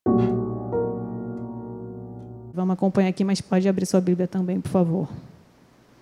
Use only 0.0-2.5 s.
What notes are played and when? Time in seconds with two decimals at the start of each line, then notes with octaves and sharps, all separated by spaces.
0.06 B1 A#2 G3 F#4
0.72 A#4